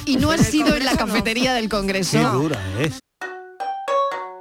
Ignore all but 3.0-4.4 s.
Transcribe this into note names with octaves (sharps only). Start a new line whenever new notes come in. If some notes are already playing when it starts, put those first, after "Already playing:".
F#4
G5
C#5
F#3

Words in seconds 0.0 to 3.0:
Y no ha sido en la no. cafetería del Qué Congreso. dura es.